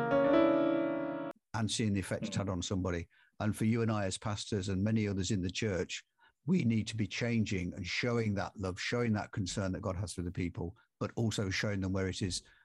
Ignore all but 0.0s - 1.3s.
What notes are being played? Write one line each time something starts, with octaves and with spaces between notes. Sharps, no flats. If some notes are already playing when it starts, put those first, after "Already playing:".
Already playing: C#3 E3 A#3
C#4
D4
E4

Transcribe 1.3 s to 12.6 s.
and seeing the effect it had on somebody. And for you and I, as pastors and many others in the church, we need to be changing and showing that love, showing that concern that God has for the people, but also showing them where it is